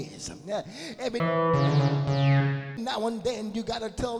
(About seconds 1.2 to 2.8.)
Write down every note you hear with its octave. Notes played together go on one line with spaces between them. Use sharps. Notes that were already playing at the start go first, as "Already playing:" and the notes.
Already playing: E3
C#3
D3
C#3
C#3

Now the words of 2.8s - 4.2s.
now and then you got to tell